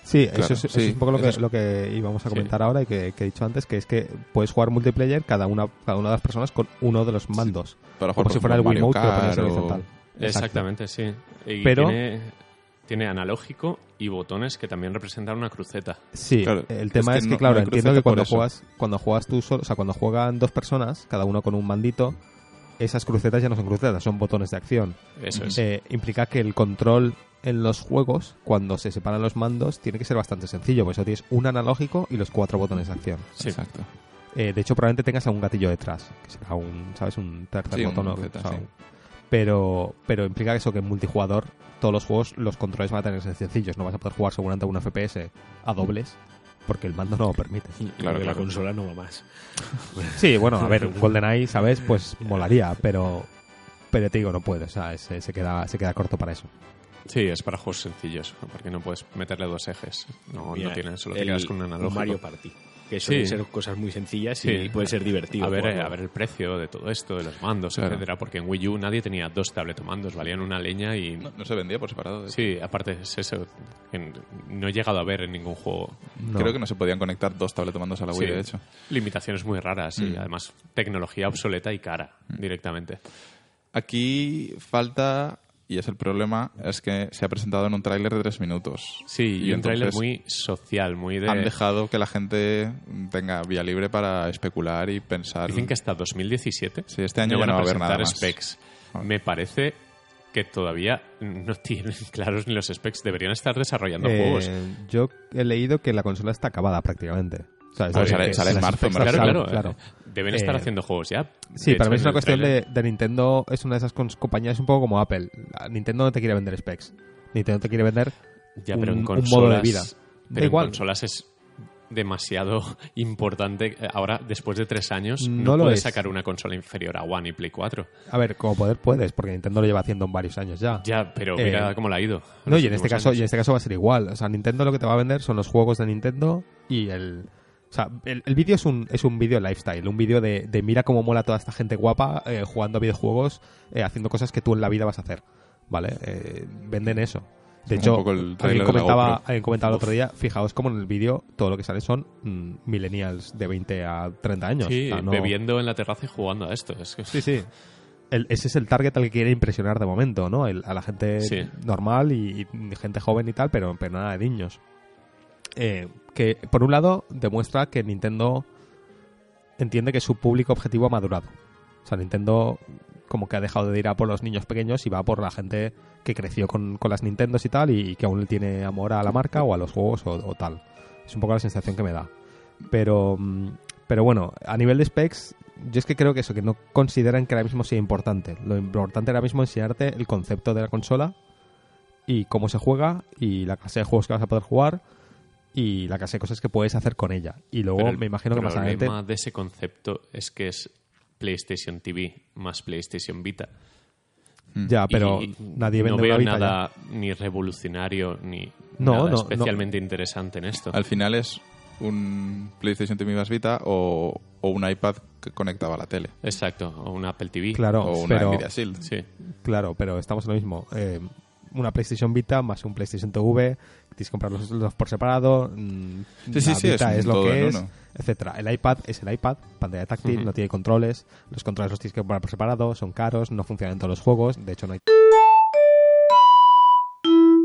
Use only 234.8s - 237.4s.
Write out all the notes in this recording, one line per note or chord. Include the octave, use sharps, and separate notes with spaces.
A4
A5
D5
B5
E4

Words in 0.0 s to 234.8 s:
Sí, Claro, eso, es, eso sí, es un poco lo que, es- lo que íbamos a Sí. comentar ahora y que, que he dicho antes, que es que puedes jugar multiplayer cada una, cada una de las personas con uno de los mandos. Para Como si fuera el Wiimote, o- horizontal. Exactamente, sí. Y Pero- tiene, tiene analógico y botones que también representan una cruceta. Sí, Claro, el es tema que es que, no- claro, entiendo que cuando juegas, cuando juegas tú solo, o sea, cuando juegan dos personas, cada uno con un mandito, esas crucetas ya no son crucetas, son botones de acción. Eso es. Eh, implica que el control en los juegos, cuando se separan los mandos, tiene que ser bastante sencillo, por eso tienes un analógico y los cuatro botones de acción. Sí. Exacto. Eh, de hecho, probablemente tengas algún gatillo detrás, que será un, ¿sabes? Un tercer Sí, un botón. o- o sea, sí. Pero, pero implica eso que en multijugador todos los juegos, los controles van a tener que ser sencillos. No vas a poder jugar seguramente a un FPS a dobles, porque el mando no lo permite. Claro, porque la claro. consola no va más. Sí, bueno, a ver, un GoldenEye, ¿sabes? Pues molaría, pero pero te digo, no puede, o sea, se, se queda, se queda corto para eso. Sí, es para juegos sencillos, porque no puedes meterle dos ejes. No, Mira, no tiene, solo te el- quedas con un analógico. Mario Party. Que suelen Sí. ser cosas muy sencillas Sí. y puede ser divertido. A ver, jugarlo. a ver el precio de todo esto, de los mandos, Claro. etcétera, porque en Wii U nadie tenía dos tablet-mandos, valían una leña y... No, no se vendía por separado. Sí, aparte es eso, no he llegado a ver en ningún juego. No. Creo que no se podían conectar dos tablet-mandos a la Wii, Sí, de hecho. Limitaciones muy raras y Mm. además tecnología obsoleta y cara directamente. Aquí falta, y es el problema, es que se ha presentado en un tráiler de tres minutos. Sí, y, Y un tráiler muy social, muy de... Han dejado que la gente tenga vía libre para especular y pensar. Dicen que hasta 2017 Sí, este año no van no a haber presentar nada más. specs. Ah. Me parece que todavía no tienen claros ni los specs. Deberían estar desarrollando Eh, juegos. Yo he leído que la consola está acabada prácticamente. Sale- en marzo, Claro, claro. salen, eh, Deben estar Eh, haciendo juegos ya. Sí, De para hecho, mí es una cuestión de, de Nintendo, es una de esas compañías un poco como Apple. Nintendo no te quiere vender specs. Nintendo te quiere vender Ya, pero en un- modo de vida. Da Pero igual. en consolas es demasiado importante. Ahora, después de tres años, No no, lo puedes es. sacar una consola inferior a One y Play 4. A ver, como poder puedes, porque Nintendo lo lleva haciendo en varios años ya. Ya, pero Eh, mira cómo la ha ido. No, y en este caso, años. y en este caso va a ser igual. O sea, Nintendo lo que te va a vender son los juegos de Nintendo y el. O sea, el, el vídeo es un, es un vídeo lifestyle, un vídeo de, de mira cómo mola toda esta gente guapa eh, jugando a videojuegos, eh, haciendo cosas que tú en la vida vas a hacer. ¿Vale? Eh, venden eso. De Como hecho, alguien comentaba, alguien comentaba el otro día, fijaos cómo en el vídeo todo lo que sale son mm, millennials de 20 a 30 años. Sí, O sea, no- bebiendo en la terraza y jugando a esto. Es que- Sí, sí. El- ese es el target al que quiere impresionar de momento, ¿no? El- a la gente Sí. normal y, y gente joven y tal, pero, pero nada de niños. Eh, que, por un lado, demuestra que Nintendo entiende que su público objetivo ha madurado. O sea, Nintendo como que ha dejado de ir a por los niños pequeños y va por la gente que creció con, con las Nintendos y tal y, que aún le tiene amor a la marca o a los juegos o, o tal. Es un poco la sensación que me da. Pero, mm, pero bueno, a nivel de specs, yo es que creo que eso, que no consideran que ahora mismo sea importante. Lo importante ahora mismo es enseñarte el concepto de la consola y cómo se juega y la clase de juegos que vas a poder jugar y la clase de cosas que puedes hacer con ella. Y luego Pero el me imagino que más adelante... problema de ese concepto es que es PlayStation TV más PlayStation Vita. Ya, pero Y nadie no vende veo una Vita ya. nada ni revolucionario ni No, nada no, especialmente interesante en esto. Al final es un PlayStation TV más Vita o, o un iPad que conectaba a la tele. Exacto, o un Apple TV. Claro, o una pero, Nvidia Shield. Sí. claro, pero estamos en lo mismo. Eh, una PlayStation Vita más un PlayStation TV, tienes que comprar los, los por separado. mm, Sí, sí, la sí, es lo que es, uno. etcétera. El iPad es el iPad, pantalla táctil, no tiene controles, los controles los tienes que comprar por separado, son caros, no funcionan en todos los juegos, de hecho no hay